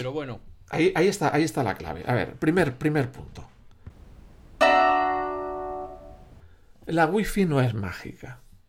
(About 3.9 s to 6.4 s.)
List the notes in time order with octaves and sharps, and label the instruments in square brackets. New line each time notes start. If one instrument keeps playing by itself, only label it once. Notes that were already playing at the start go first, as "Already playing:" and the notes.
[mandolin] D4 F#4 E5 A#5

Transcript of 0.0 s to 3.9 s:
Pero bueno. Ahí, está, ahí está la clave. A ver, primer, primer punto.